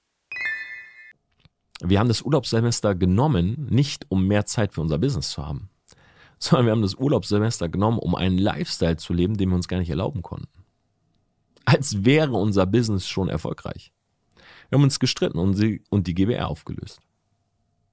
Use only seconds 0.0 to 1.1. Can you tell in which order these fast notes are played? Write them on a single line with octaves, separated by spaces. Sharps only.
D#7 B6 C7 A6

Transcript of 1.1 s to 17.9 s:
wir haben das Urlaubssemester genommen, nicht um mehr Zeit für unser Business zu haben, sondern wir haben das Urlaubssemester genommen, um einen Lifestyle zu leben, den wir uns gar nicht erlauben konnten. Als wäre unser Business schon erfolgreich. Wir haben uns gestritten und, sie, und die GBR aufgelöst.